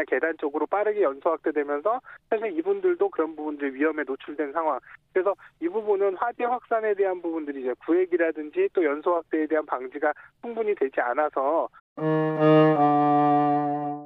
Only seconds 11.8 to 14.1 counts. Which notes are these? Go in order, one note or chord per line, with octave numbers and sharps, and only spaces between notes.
D#3
D#3
D3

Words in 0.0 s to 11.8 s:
계단 쪽으로 빠르게 연소 확대되면서 사실 이분들도 그런 부분들 위험에 노출된 상황. 그래서 이 부분은 화재 확산에 대한 부분들이 이제 구획이라든지 또 연소 확대에 대한 방지가 충분히 되지 않아서